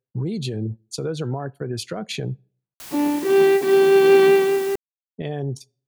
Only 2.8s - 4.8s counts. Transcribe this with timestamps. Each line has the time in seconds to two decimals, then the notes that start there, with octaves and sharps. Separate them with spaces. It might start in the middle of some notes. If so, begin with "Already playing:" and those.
2.92 D4
3.27 G4
3.64 G4